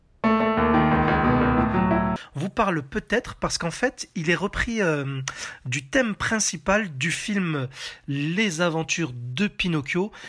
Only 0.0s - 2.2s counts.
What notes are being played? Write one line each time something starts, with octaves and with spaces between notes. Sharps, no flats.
A3
A3
D#2
D#3
C#2
C#2
B2
C#2
A2
F#3
E4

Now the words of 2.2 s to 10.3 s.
vous parle peut-être parce qu'en fait, il est repris euh, du thème principal du film Les Aventures de Pinocchio,